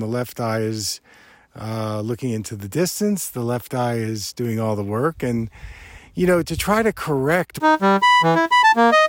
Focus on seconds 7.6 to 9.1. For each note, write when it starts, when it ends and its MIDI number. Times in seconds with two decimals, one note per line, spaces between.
7.62 7.75 63
7.82 7.96 55
8.02 8.22 83
8.23 8.35 52
8.35 8.45 64
8.52 8.62 83
8.64 8.72 81
8.76 8.90 58
8.92 9.05 75